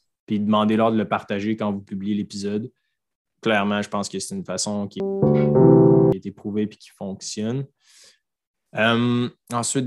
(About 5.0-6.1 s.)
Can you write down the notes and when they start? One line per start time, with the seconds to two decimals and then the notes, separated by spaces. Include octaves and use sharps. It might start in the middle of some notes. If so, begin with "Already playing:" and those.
Already playing: G3
5.22 D2
5.55 C3
5.60 E3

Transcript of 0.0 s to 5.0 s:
puis demandez-leur de le partager quand vous publiez l'épisode. Clairement, je pense que c'est une façon qui